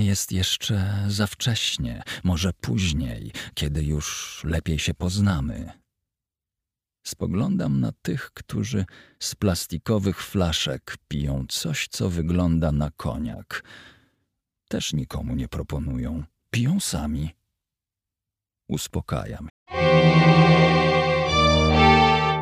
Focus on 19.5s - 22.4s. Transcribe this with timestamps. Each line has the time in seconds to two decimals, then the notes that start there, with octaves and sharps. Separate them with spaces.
19.73 E2 D#3 F#4 G4 C5
21.28 D#2 D#3 A#3 D5 D6
21.73 G4 A4